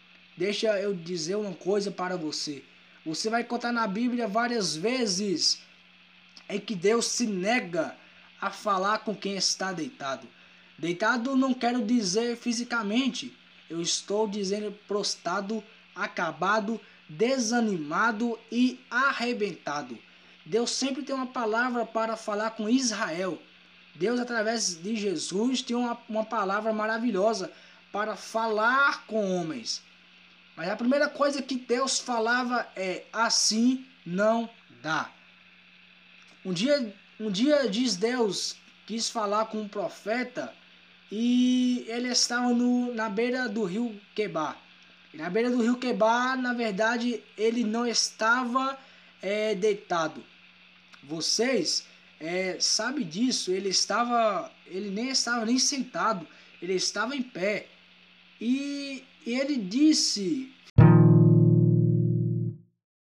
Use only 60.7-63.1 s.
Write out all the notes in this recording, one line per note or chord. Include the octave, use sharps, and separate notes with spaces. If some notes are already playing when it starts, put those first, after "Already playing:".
A#2 D#3 F3